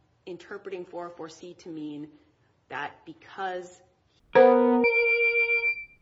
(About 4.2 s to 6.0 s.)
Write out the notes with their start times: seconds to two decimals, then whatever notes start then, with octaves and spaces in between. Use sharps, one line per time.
4.35 B3 A#4 C5
4.84 D7